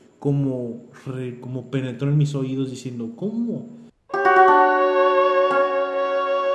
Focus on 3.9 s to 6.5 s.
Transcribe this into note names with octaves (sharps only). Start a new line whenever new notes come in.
G4 C#5
F#4
F#4
D4
C#4
C#5